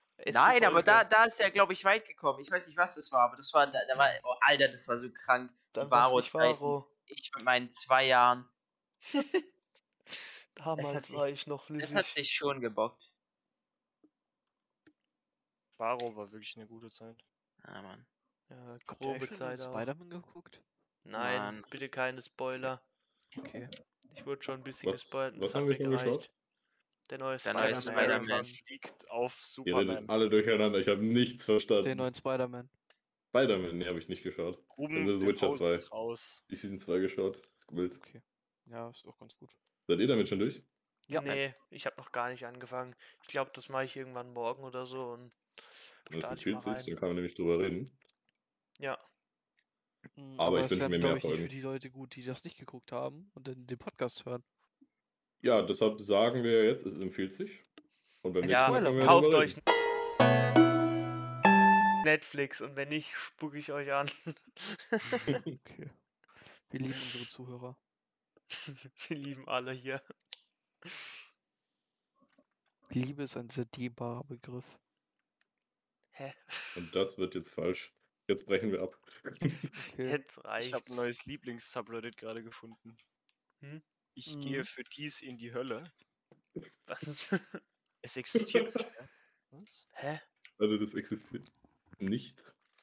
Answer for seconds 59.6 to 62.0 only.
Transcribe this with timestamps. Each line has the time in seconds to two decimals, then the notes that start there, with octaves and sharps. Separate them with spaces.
59.67 G#4 A#4 B5
60.20 B2 A3 B3 C#5
60.56 E4 F#5
61.45 G3 G#5 A5